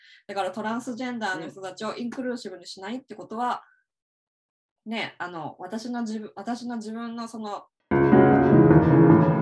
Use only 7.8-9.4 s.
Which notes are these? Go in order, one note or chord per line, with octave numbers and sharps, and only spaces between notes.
C#2
C#3 G#3 C#4 F#4
C#2
C#3 E3 G#3 D#4
D#2
C#3 E3
A2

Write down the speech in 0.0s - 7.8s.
だからトランスジェンダーの人たちをインクルーシブにしないってことは、ねあの私の自分私の自分のその